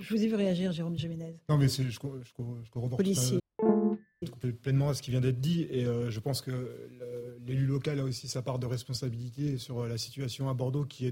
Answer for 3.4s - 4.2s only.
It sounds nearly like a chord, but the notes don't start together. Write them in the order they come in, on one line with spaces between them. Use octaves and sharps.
A4 A3 F4 G#3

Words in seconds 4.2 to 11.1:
pleinement à ce qui vient d'être dit, et euh, je pense que l'élu local a aussi sa part de responsabilité sur la situation à Bordeaux qui est